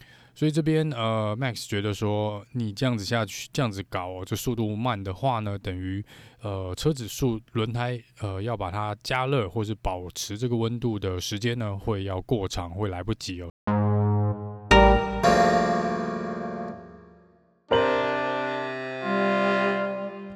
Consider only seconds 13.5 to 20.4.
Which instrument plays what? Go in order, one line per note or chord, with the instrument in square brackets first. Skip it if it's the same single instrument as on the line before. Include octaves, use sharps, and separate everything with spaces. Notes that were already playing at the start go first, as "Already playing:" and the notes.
[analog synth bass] G#2
[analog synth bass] A1 [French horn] G3 [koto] A#4
[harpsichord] D2 G2 C#3 F3 A#3 C4
[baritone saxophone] C3 [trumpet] D4 [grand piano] A#4 C5 F#7
[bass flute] G3 [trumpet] F4